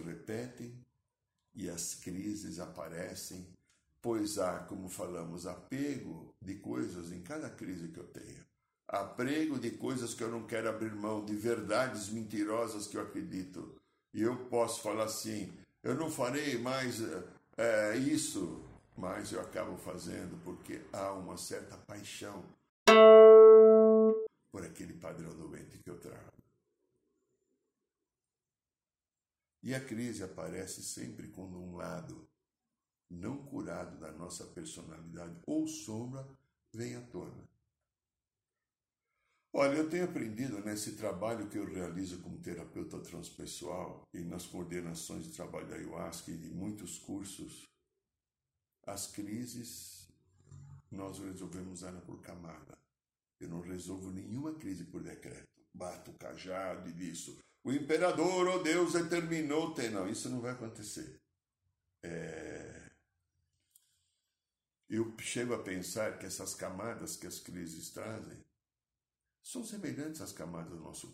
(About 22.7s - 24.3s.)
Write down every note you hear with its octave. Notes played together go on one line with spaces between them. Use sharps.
A3